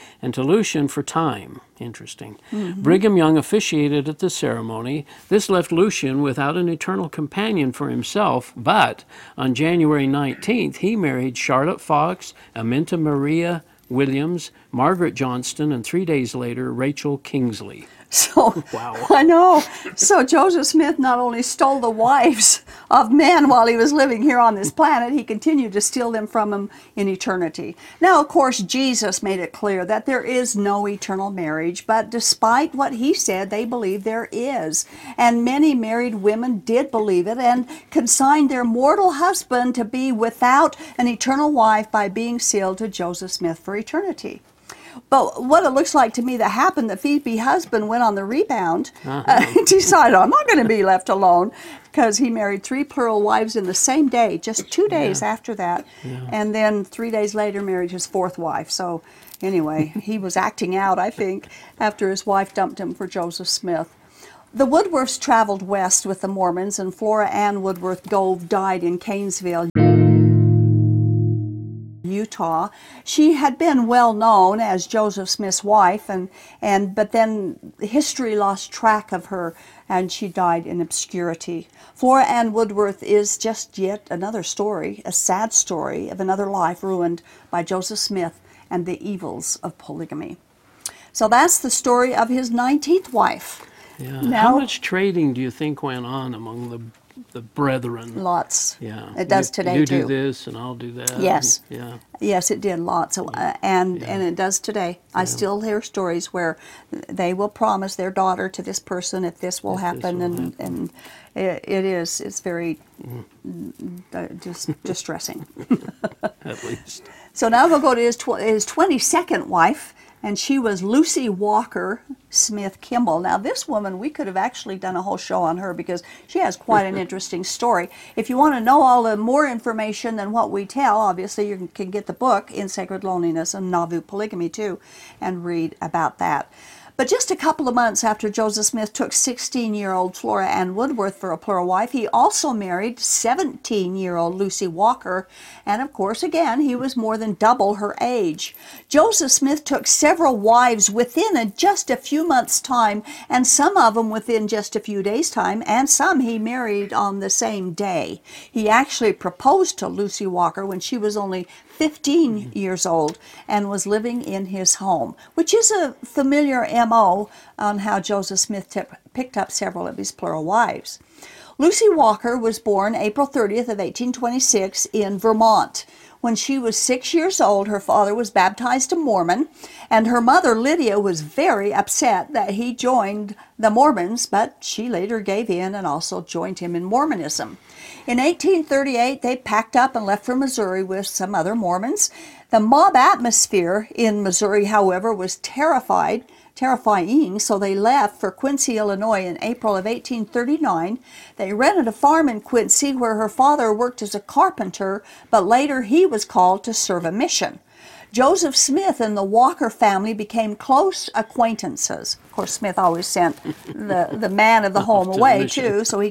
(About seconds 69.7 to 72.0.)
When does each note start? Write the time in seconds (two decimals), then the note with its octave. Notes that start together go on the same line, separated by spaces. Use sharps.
69.75 A2 D#3 A3 D#4 F4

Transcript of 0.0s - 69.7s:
and to Lucien for time. Interesting. Mm-hmm. Brigham Young officiated at the ceremony. This left Lucien without an eternal companion for himself, but on January 19th, he married Charlotte Fox, Aminta Maria Williams, Margaret Johnston, and three days later, Rachel Kingsley. So wow. I know. So Joseph Smith not only stole the wives of men while he was living here on this planet, he continued to steal them from them in eternity. Now, of course, Jesus made it clear that there is no eternal marriage, but despite what he said, they believe there is. And many married women did believe it and consigned their mortal husband to be without an eternal wife by being sealed to Joseph Smith for eternity. But what it looks like to me that happened, that Phoebe's husband went on the rebound, uh-huh. uh, decided, I'm not going to be left alone, because he married three plural wives in the same day, just two days yeah. after that. Yeah. And then three days later, married his fourth wife. So, anyway, he was acting out, I think, after his wife dumped him for Joseph Smith. The Woodworths traveled west with the Mormons, and Flora Ann Woodworth Gove died in Kanesville,